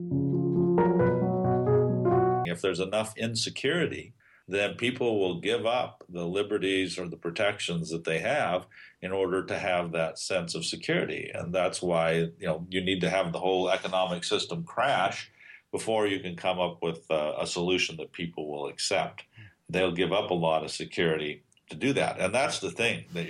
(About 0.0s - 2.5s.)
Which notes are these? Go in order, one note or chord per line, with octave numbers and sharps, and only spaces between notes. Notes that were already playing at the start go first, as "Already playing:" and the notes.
Already playing: F3
C#3
F3
F3
F#3 A#4
B2 B4
F#3
B2 F#4
B2 G#4
F#3
F4
B2 F#4